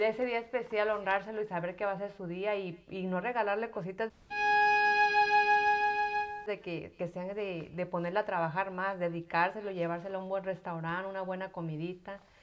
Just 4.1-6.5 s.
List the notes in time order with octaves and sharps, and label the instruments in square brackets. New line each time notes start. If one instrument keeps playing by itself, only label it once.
[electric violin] G#4 G#5